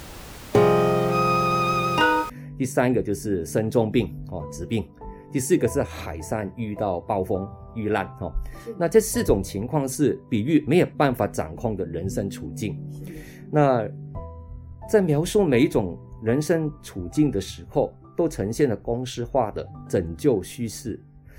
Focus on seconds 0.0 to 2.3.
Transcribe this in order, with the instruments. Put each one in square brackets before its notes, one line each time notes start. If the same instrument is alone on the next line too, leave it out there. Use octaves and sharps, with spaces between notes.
[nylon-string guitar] C3 F3 G3 [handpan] G#4 [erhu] D#5
[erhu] D#6
[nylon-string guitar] D#4 [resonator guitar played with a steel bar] B4 A#5